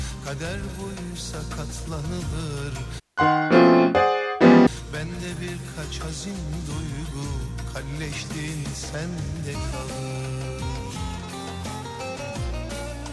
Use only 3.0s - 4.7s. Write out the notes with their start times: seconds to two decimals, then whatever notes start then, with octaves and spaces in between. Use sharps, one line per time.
3.18 D#3 F#5 C6 F#6
3.50 B2 F3 A3 C4 C#4 F4
3.95 G#4 C5 D5 F#5
4.41 E3 F3 G3 G#3 B3 C#4